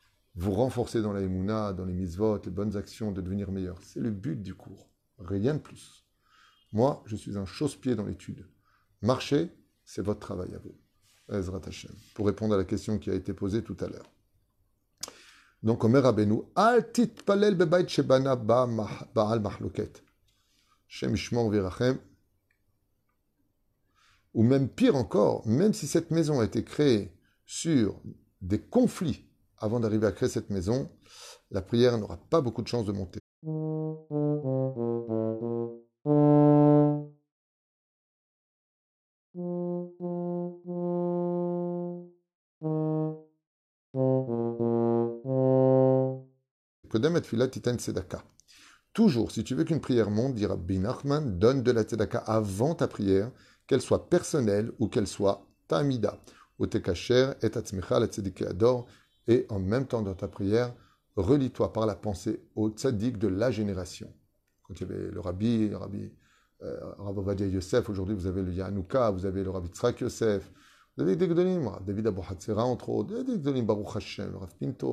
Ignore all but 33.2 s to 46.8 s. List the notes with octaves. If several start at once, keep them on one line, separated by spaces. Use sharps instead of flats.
D#3
D3
C3
A#2
A2
A#2
D3
F3
F3
F3
D#3
C3
A#2
A#2
C3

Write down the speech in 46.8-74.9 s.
Kodem filat titan sedaka. Toujours, si tu veux qu'une prière monte, dira Binachman, donne de la tzedaka avant ta prière, qu'elle soit personnelle ou qu'elle soit tamida. Ou tekacher et et en même temps dans ta prière, relis-toi par la pensée au tzadik de la génération. Quand il y avait le rabbi, le rabbi euh, Rav Ovadia Yosef, aujourd'hui vous avez le Yanouka, vous avez le Rav Yitzhak Yosef, vous avez des Gdolim, David Abu Hatzera entre autres, des Gdolim Baruch Hashem, Rav Pinto,